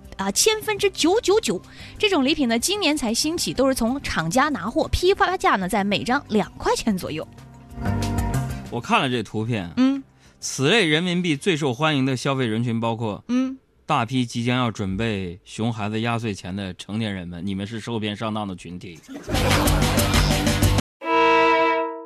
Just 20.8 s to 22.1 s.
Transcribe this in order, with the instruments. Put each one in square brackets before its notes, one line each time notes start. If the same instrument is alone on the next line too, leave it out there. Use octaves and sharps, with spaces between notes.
[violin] E4 A#4